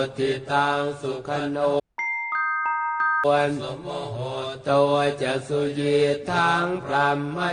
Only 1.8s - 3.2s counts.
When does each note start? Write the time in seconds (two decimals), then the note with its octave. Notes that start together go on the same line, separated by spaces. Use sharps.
1.98 A#5 C7
2.32 D#6 G6
2.66 A#5
3.00 D#6 G6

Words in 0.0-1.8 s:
ติตังสุขโน